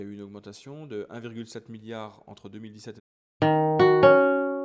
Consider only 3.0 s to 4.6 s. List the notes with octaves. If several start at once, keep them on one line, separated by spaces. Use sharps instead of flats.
D#3
F#4
C#4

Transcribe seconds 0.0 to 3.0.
a eu une augmentation de 1,7 milliard entre 2017